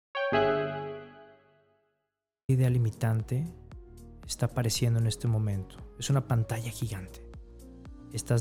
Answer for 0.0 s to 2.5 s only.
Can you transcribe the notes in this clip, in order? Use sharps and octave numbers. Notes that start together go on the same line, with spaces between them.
C#5 G5
G1 G#4 E5 F#6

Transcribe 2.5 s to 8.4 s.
idea limitante está apareciendo en este momento? Es una pantalla gigante. Estás